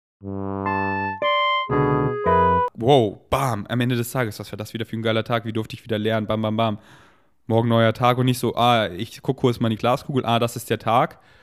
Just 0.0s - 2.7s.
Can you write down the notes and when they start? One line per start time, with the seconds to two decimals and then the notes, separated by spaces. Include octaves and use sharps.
0.23 G2
0.66 A5 C6
1.22 D5 C6
1.70 C#2 B2 D3 G#4
2.26 F2 A#4 B4 E5